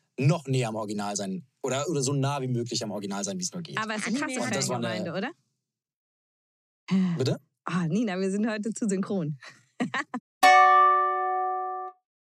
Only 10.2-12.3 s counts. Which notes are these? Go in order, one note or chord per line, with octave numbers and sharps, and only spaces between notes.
F#4 D5 C#6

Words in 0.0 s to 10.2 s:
noch näher am Original sein oder, oder so nah wie möglich am Original sein, wie es nur geht. Aber es ist eine krasse Und das war eine- Fangemeinde, oder? Bitte? Ah, Nina, wir sind heute zu synchron.